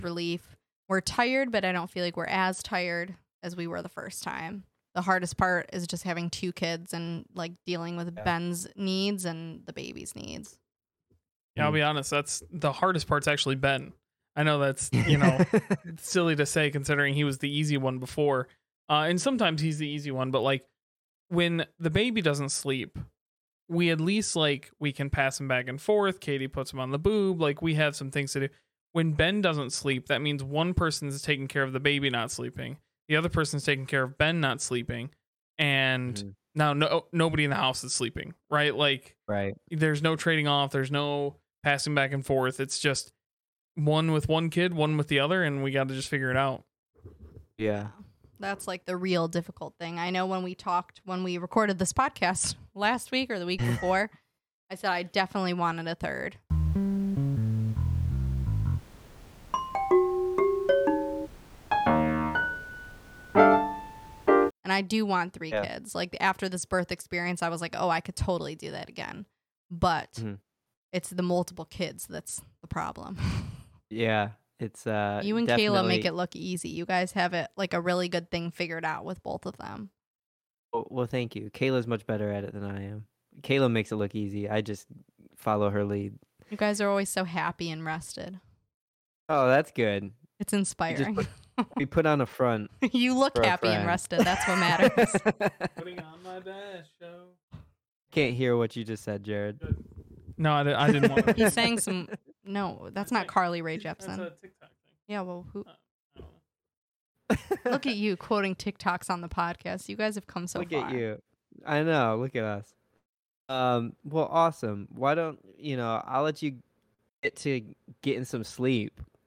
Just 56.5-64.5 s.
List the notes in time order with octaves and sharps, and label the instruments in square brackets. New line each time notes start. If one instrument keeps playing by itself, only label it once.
[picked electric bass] D#2
G3
C#3
A2
E1
C2
G#1
F1
[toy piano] C6
G5
F#4
G4
C#5
D#4
[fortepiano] G#5
D#2
F#6
G3 D4 A4 E5 F5
A5
D4 F4 G4 A#4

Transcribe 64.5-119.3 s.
And I do want three Yeah. kids. Like after this birth experience, I was like, oh, I could totally do that again. But Mhm. it's the multiple kids that's the problem. Yeah. It's uh you and Kayla make it look easy. You guys have it like a really good thing figured out with both of them. Well, well, thank you. Kayla's much better at it than I am. Kayla makes it look easy. I just follow her lead. You guys are always so happy and rested. Oh, that's good. It's inspiring. We put on a front. you look happy and rested. That's what matters. putting on my best show Can't hear what you just said, Jared. no i, did, I didn't want to He's saying some. No, that's not like- Carly Rae that's Jepsen. a tiktok thing Yeah, well, who? I. Look at you quoting TikToks on the podcast. You guys have come so look far. at you. I know. Look at us. Um. Well, awesome. Why don't you know? I'll let you get to getting some sleep